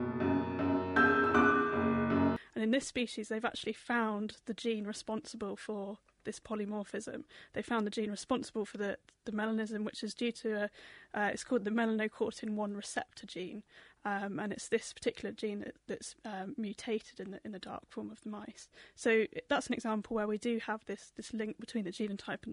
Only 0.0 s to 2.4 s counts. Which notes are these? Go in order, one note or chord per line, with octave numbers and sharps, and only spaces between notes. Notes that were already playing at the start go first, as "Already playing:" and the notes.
Already playing: F#1 B2
F#2
F#2
E2 E6 G6
E6
E2 D6 F#6
F#1
F#2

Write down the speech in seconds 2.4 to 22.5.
And in this species, they've actually found the gene responsible for this polymorphism. They found the gene responsible for the, the melanism, which is due to a, uh, it's called the melanocortin 1 receptor gene. Um, and it's this particular gene that, that's um, mutated in the in the dark form of the mice. So that's an example where we do have this this link between the genotype and